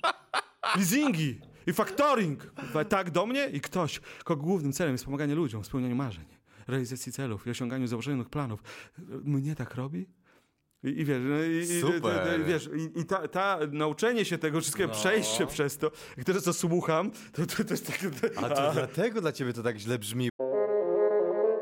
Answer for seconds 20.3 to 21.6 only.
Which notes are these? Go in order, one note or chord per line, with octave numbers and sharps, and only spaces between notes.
C3
G#3
G#3
F3
G#3
G#3
F3
G#3
A3